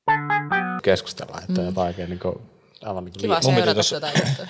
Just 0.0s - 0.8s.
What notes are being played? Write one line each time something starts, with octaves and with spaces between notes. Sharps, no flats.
D3 A4
G#4
F#3 B3 G4